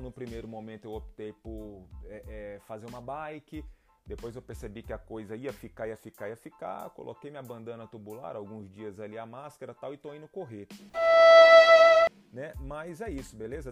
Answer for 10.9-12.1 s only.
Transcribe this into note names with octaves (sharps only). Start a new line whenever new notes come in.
E5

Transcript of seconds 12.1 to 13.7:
né? Mas é isso, beleza?